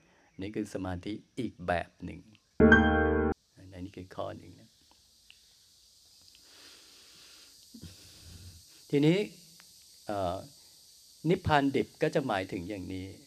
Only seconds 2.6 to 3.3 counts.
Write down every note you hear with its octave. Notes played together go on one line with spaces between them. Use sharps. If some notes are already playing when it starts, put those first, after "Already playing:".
Already playing: D#2 D#3 A3
G6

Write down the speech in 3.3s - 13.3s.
นนี่คือข้อหนึ่งนะทีนี้นิพพานดิบก็จะหมายถึงอย่างนี้